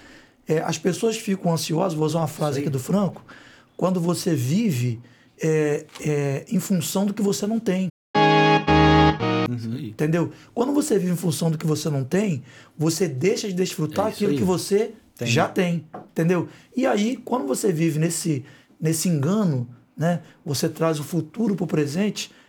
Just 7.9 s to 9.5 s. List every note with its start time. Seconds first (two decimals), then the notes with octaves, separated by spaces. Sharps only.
8.15 D#3 G#3 C#4 G#4
8.67 D#2 D#3 G#3 C#4 G#4
9.20 A#2 F#3 D#4